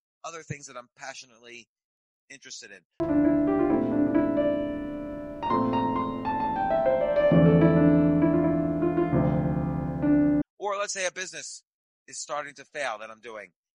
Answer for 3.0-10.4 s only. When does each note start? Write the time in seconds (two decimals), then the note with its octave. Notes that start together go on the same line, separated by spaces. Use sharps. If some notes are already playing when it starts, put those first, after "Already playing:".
Already playing: D2 E4 F4
3.09 D4
3.25 E4
3.47 G4
3.59 F4
3.69 A#2 A3 C4 E4
3.91 D4
4.06 D4
4.15 E4
4.37 D5
5.43 A#5
5.50 A#2 A3 C4 C6
5.73 A#5
5.96 C6
6.25 A5
6.40 A5
6.56 G5
6.70 E5
6.86 C5
7.01 D5
7.16 D5
7.31 E2 D3 F3 A3 C4 D5
7.46 A4
7.61 E4
7.76 D4
8.22 E4
8.34 F4
8.44 E4
8.82 F4
8.97 F4
9.12 D2 C3 F3 C4
10.02 D4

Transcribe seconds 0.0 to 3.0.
other things that I'm passionately interested in.